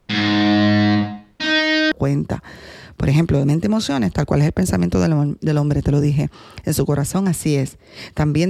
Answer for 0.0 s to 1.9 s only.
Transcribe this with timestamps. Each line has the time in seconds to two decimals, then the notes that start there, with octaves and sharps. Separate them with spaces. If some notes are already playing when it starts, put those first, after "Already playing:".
0.10 G#2
1.40 D#4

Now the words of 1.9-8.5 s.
cuenta. Por ejemplo, de mente, emociones, tal cual es el pensamiento del, del hombre, te lo dije. En su corazón así es. También